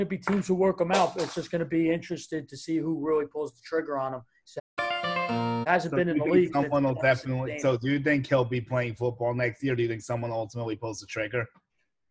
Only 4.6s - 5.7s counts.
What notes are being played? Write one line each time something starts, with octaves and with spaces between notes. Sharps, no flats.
F4 D5
F5
F3 D5
C5
A#2 A#4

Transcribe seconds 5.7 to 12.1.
it hasn't So been in the league. Someone will definitely. 2016. So, do you think he'll be playing football next year? Do you think someone ultimately pulls the trigger?